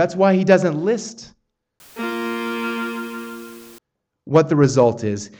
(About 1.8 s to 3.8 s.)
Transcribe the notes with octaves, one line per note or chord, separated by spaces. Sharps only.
A#3 F4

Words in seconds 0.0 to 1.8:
That's why he doesn't list